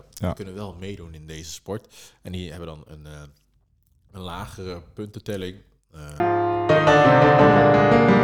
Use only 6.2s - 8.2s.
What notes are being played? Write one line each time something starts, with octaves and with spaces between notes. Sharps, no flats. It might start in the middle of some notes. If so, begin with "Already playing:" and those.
Already playing: G#2 F3 F4
D#3 D#4
D3 D4
C3 C4
D3 D4
A#2 D3 G3 D4
G#3
A#3
G#3
A#3
G3